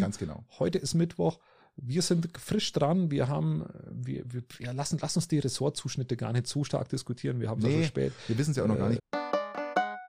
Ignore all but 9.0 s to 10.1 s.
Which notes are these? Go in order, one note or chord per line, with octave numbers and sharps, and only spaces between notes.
B3 D4
G#3 D5
B3 D4
G#3 F#5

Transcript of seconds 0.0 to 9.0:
Ganz genau. Heute ist Mittwoch. Wir sind frisch dran. Wir haben, wir, wir ja, lassen, lass uns die Ressortzuschnitte gar nicht zu stark diskutieren. Wir haben nee, so spät. Wir wissen es ja auch noch gar nicht.